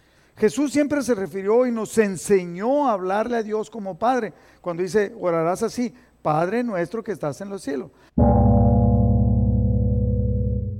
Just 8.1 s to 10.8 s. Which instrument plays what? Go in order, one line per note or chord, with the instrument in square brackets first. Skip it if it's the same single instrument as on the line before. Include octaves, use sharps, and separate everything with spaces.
[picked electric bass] C2 G2 A#2 G#3